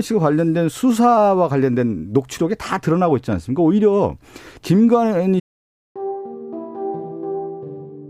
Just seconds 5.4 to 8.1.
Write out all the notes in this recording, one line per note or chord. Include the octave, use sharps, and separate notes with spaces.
G4
A#3
E4
G4
E3
G4
D3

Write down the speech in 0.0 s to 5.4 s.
씨가 관련된 수사와 관련된 녹취록에 다 드러나고 있지 않습니까? 오히려 김건희